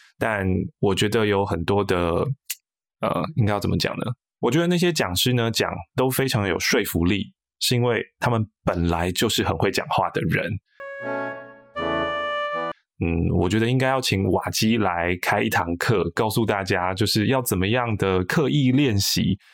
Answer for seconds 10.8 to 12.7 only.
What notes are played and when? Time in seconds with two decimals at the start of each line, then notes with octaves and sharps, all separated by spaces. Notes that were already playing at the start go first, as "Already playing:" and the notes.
Already playing: C#5
11.01 B2 A3 C#4
11.76 E2 C#3 E3 A3 D5
12.53 E3 B3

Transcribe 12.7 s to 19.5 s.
嗯，我觉得应该要请瓦基来开一堂课，告诉大家就是要怎么样的刻意练习。